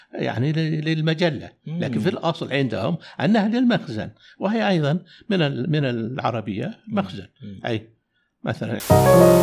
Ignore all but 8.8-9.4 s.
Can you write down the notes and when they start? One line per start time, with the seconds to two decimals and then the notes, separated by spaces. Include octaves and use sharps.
8.90 C2 D#5
9.06 C#5
9.13 F3
9.21 D#5